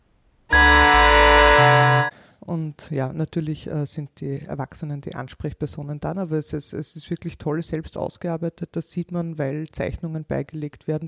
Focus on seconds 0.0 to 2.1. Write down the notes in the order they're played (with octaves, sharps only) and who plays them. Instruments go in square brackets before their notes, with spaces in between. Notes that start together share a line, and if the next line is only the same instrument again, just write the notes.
[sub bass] C#2 [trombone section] D3 [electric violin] B4 A#5 [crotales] G#6
[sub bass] A1
C3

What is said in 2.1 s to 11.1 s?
Und ja, natürlich äh, sind die Erwachsenen die Ansprechpersonen dann, aber es ist, es ist wirklich toll selbst ausgearbeitet. Das sieht man, weil Zeichnungen beigelegt werden.